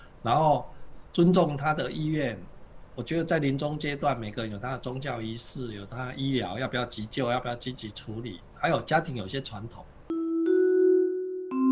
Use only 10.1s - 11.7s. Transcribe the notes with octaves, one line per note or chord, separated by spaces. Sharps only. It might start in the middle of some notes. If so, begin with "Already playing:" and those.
Already playing: E4
F#4
C4